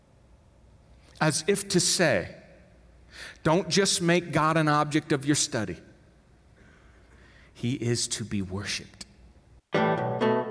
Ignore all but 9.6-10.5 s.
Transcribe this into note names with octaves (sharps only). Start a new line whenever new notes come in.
A2 E3 G3
B1
B2 A3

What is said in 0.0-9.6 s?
As if to say, don't just make God an object of your study. He is to be worshiped.